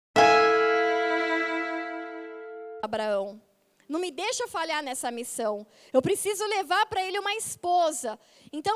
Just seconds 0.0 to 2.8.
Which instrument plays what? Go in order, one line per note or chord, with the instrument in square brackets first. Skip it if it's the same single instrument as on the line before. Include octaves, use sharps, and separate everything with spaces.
[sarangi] E4 [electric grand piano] A4 F5 [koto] E5 G#5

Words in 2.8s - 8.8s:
Abraão. Não me deixa falhar nessa missão. Eu preciso levar para ele uma esposa. Então